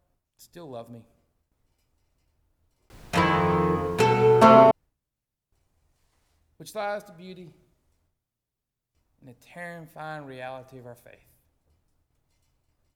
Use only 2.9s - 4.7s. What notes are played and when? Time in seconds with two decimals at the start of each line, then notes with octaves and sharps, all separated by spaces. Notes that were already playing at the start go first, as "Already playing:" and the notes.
3.13 F2 D#3 E4
3.99 B2 A4
4.41 C3 A3 C4